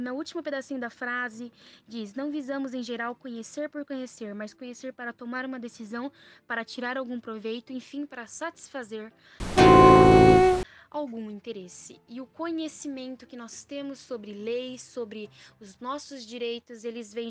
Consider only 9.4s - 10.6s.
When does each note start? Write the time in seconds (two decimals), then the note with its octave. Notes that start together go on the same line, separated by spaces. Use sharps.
9.58 A1 C3 D#4 F4 F#4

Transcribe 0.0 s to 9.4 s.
no último pedacinho da frase diz: Não visamos em geral conhecer por conhecer, mas conhecer para tomar uma decisão, para tirar algum proveito, enfim, para satisfazer